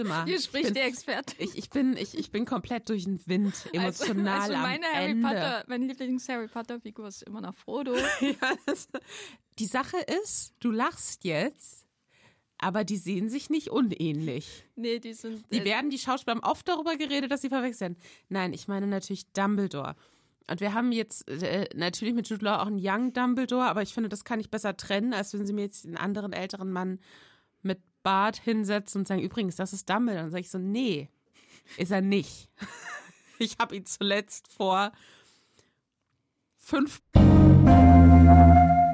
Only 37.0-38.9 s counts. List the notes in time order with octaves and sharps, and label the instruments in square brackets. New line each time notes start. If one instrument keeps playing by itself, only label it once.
[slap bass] F#1 C#2 [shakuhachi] D#4
[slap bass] E2 C4 [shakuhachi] F5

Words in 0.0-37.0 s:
du mal. Hier ich spricht bin, der Experte. Ich, ich bin, ich, ich bin komplett durch den Wind, emotional also, also meine am Harry Ende. Potter, meine Lieblings-Harry Potter-Figur ist immer noch Frodo. ja, das, die Sache ist, du lachst jetzt, aber die sehen sich nicht unähnlich. Nee, die sind. Die äh, werden, die Schauspieler haben oft darüber geredet, dass sie verwechseln. Nein, ich meine natürlich Dumbledore. Und wir haben jetzt äh, natürlich mit Jude Law auch einen Young Dumbledore, aber ich finde, das kann ich besser trennen, als wenn sie mir jetzt einen anderen älteren Mann mit Bart hinsetzen und sagen, übrigens, das ist Dumbledore. Dann sage ich so, nee, ist er nicht. Ich habe ihn zuletzt vor fünf